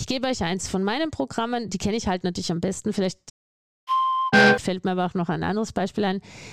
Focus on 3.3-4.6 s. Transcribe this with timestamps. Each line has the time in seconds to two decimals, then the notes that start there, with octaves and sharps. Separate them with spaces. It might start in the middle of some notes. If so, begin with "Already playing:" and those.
3.88 C6
4.33 C2 G#3 B4 G5